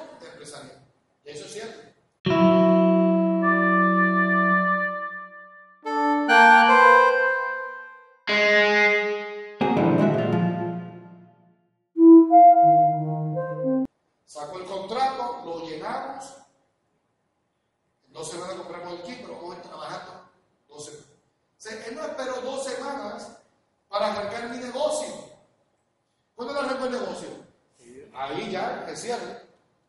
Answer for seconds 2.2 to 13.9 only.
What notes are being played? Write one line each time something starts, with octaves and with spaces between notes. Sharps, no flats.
F#3 E4
D5
D4 A4
A#3 G5 A5 F#6
B4 C5
G#3
A#3 C4 F#4 G#4
A#2 D3 E3 F3 G3 E4
D#3 G#3 F#4 E5
A#2 F4
F3
E4
F5
D#3
D#3
C5
C4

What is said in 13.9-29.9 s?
Sacó el contrato, lo llenamos Dos semanas compramos el kit, pero vamos a ir trabajando dos semanas. O sea, él no esperó dos semanas para arrancar mi negocio. ¿Cuándo le arrancó el negocio? Ahí ya, el cierre.